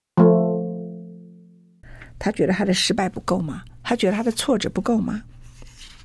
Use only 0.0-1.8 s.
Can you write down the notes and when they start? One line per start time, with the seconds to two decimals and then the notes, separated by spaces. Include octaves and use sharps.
0.17 F3 A3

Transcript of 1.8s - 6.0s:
他觉得他的失败不够吗？他觉得他的挫折不够吗？